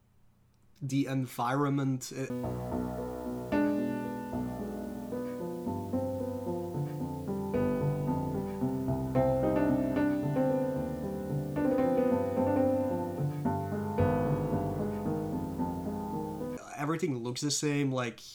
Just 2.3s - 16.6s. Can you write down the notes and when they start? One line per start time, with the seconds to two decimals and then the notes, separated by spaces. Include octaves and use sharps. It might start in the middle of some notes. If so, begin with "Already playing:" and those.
Already playing: B2 B3
2.43 B1
2.71 B1
2.98 B3
3.25 B2
3.52 G#3 D4
3.78 B2
4.05 B3
4.33 B1
4.59 G#3
4.86 B2
5.12 B3
5.40 F3
5.66 G2
5.93 G2 C4
6.20 B3
6.46 F3
6.74 D3
7.00 F2
7.28 G3
7.54 G1 B3
7.81 D3
8.07 F2
8.34 G3
8.61 C3
8.88 C2
9.15 C2 C4
9.42 G3 D#4
9.56 D4
9.68 C3
9.96 G3 D4
10.23 D3
10.36 C4
10.50 B3
10.76 D#2
11.03 G3
11.30 D3
11.56 B3 D4
11.64 C4
11.71 B3
11.78 C4
11.84 F3
11.97 B3
12.11 G2
12.37 G2 C4
12.47 D4
12.56 C4
12.64 B3
12.90 F3
13.18 D3
13.45 G2
13.72 G#3
13.98 G#1 B3
14.25 D3
14.52 G2
14.79 G#3
15.05 D#3
15.32 F2
15.59 F2
15.86 G#3
16.12 D#3
16.40 B3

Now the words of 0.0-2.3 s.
the environment,